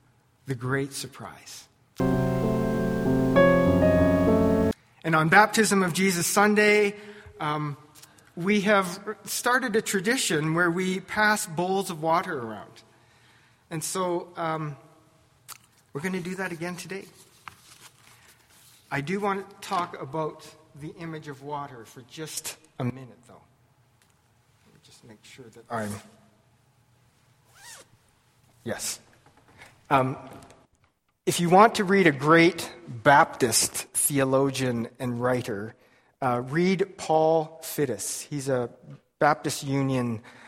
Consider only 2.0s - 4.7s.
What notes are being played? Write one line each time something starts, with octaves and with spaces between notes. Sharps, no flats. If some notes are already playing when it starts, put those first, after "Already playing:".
Already playing: C3 F#3 C5
C3
A3
F#3
C3
F3 C#5
F#2
D#5
F#2
A3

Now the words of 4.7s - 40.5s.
And on Baptism of Jesus Sunday, um, we have started a tradition where we pass bowls of water around. And so um, we're going to do that again today. I do want to talk about the image of water for just a minute, though. Let me just make sure that I'm. Yes. Um, if you want to read a great Baptist theologian and writer, uh, read Paul Fiddes. He's a Baptist Union